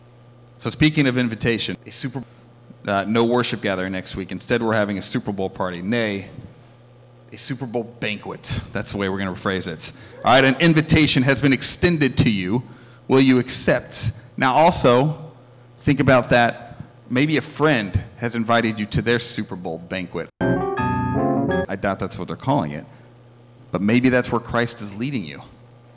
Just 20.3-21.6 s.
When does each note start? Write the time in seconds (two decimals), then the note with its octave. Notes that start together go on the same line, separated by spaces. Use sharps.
20.41 B1 C3 F3 C#4 G6
20.56 F#4 G4
20.77 C#2 F#2 B2 A5 D#6 G#6
21.15 C#3 A3 C4 F4
21.36 A#2 C#3
21.47 F2 F#3 G4 G#6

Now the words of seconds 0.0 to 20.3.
So, speaking of invitation, a Super uh, no worship gathering next week. Instead, we're having a Super Bowl party. Nay, a Super Bowl banquet. That's the way we're going to phrase it. All right, an invitation has been extended to you. Will you accept? Now, also, think about that. Maybe a friend has invited you to their Super Bowl banquet.